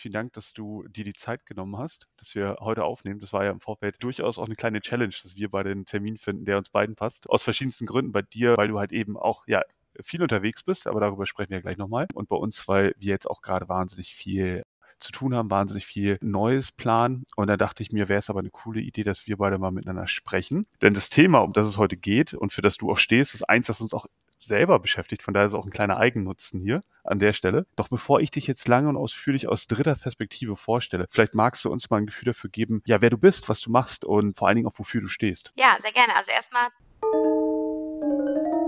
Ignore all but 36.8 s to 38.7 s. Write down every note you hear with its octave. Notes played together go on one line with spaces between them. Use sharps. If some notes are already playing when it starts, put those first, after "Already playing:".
A4 A5
D#4 D#5
D#4 D#5
D4 D5
C#5
C5
C#5
D#4 D#5
F5
E4 E5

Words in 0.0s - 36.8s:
vielen Dank, dass du dir die Zeit genommen hast, dass wir heute aufnehmen. Das war ja im Vorfeld durchaus auch eine kleine Challenge, dass wir bei den Termin finden, der uns beiden passt. Aus verschiedensten Gründen. Bei dir, weil du halt eben auch, ja, viel unterwegs bist, aber darüber sprechen wir gleich nochmal. Und bei uns, weil wir jetzt auch gerade wahnsinnig viel zu tun haben, wahnsinnig viel Neues planen. Und da dachte ich mir, wäre es aber eine coole Idee, dass wir beide mal miteinander sprechen. Denn das Thema, um das es heute geht und für das du auch stehst, ist eins, das uns auch selber beschäftigt. Von daher ist es auch ein kleiner Eigennutzen hier an der Stelle. Doch bevor ich dich jetzt lange und ausführlich aus dritter Perspektive vorstelle, vielleicht magst du uns mal ein Gefühl dafür geben, ja, wer du bist, was du machst und vor allen Dingen auch wofür du stehst. Ja, sehr gerne. Also erstmal